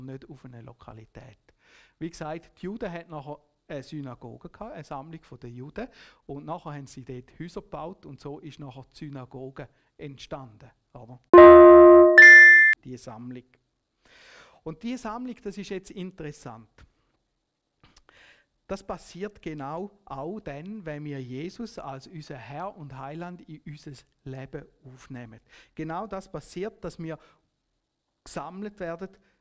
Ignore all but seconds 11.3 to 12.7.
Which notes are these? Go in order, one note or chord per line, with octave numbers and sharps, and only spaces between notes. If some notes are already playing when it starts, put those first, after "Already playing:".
F4 D#5
A6 C7